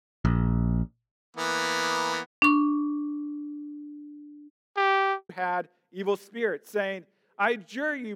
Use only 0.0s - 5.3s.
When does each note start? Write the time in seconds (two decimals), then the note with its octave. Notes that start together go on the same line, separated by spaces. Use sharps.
0.25 A#1
1.37 E3 A#3 B3
2.42 D4 C#6
4.77 G4